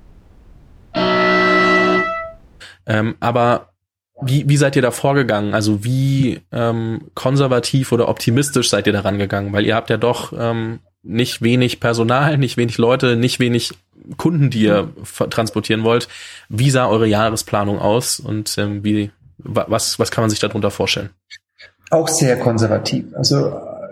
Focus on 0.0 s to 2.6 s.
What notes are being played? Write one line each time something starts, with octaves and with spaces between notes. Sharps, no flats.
F#3 D#4 E5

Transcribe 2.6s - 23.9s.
Ähm, aber wie, wie seid ihr da vorgegangen? Also wie ähm, konservativ oder optimistisch seid ihr daran gegangen? Weil ihr habt ja doch ähm, nicht wenig Personal, nicht wenig Leute, nicht wenig Kunden, die ihr transportieren wollt. Wie sah eure Jahresplanung aus und ähm, wie, was, was kann man sich darunter vorstellen? Auch sehr konservativ. Also